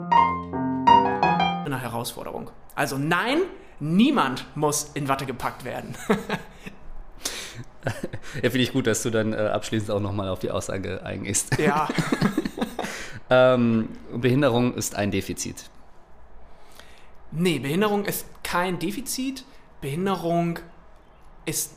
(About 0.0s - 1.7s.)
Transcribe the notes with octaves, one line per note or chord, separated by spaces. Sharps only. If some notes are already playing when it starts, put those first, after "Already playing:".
Already playing: F3
A#5
F2 C6
C3
G2 A#5
G#5
F3 G#5
G5